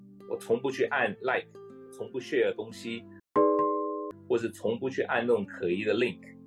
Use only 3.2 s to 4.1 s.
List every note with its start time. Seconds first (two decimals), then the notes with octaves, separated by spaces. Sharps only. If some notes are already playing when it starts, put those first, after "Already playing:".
3.36 D#4 G#4 B4 D5 C6
3.59 C6